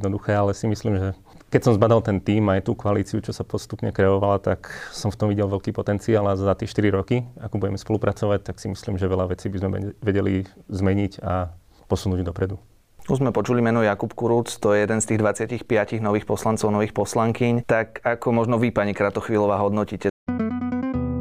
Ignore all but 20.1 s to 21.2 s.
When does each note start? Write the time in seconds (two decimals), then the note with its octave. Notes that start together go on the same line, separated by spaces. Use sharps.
20.28 F#2 B3
20.39 A3
20.51 B3
20.61 B3
20.72 B3
20.83 C4
20.94 E2 C3 B3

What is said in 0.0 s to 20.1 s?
jednoduché, ale si myslím, že keď som zbadal ten tým aj tú koalíciu, čo sa postupne kreovala, tak som v tom videl veľký potenciál a za tie 4 roky, ako budeme spolupracovať, tak si myslím, že veľa vecí by sme vedeli zmeniť a posunúť dopredu. Už sme počuli meno Jakub Kurúc, to je jeden z tých 25 nových poslancov, nových poslankyň. Tak ako možno vy, pani Kratochvílová, hodnotíte